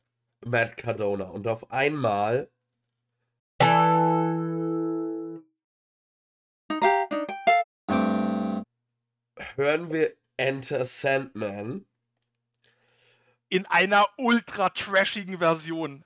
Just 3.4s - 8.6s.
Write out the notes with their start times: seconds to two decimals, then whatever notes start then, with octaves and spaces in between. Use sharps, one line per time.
3.60 E3 A4
6.70 D#4
6.82 G4 F5 A#5
7.11 D4 D#4
7.29 G5
7.47 A4 F5
7.89 G2 A3 C4 G5 D6